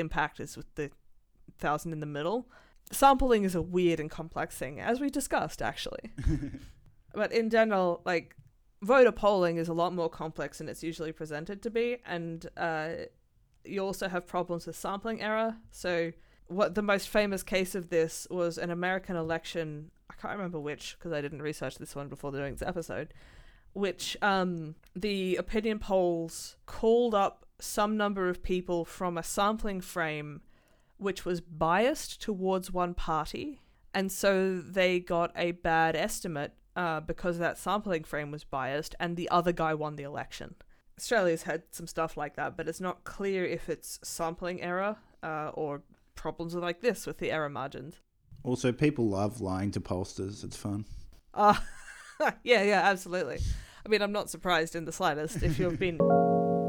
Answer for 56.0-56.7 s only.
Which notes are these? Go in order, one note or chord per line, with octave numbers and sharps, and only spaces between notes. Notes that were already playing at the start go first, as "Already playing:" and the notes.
Already playing: F3 A#3 C#4 G#4 A#4 C#5
F5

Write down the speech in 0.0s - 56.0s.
impact as with the 1000 in the middle sampling is a weird and complex thing, as we discussed actually. but in general, like voter polling is a lot more complex than it's usually presented to be, and uh, you also have problems with sampling error. So, what the most famous case of this was an American election. I can't remember which because I didn't research this one before doing this episode. Which um, the opinion polls called up some number of people from a sampling frame which was biased towards one party. And so they got a bad estimate uh, because that sampling frame was biased and the other guy won the election. Australia's had some stuff like that, but it's not clear if it's sampling error uh, or problems like this with the error margins. Also, people love lying to pollsters. It's fun. Uh, yeah, yeah, absolutely. I mean, I'm not surprised in the slightest if you've been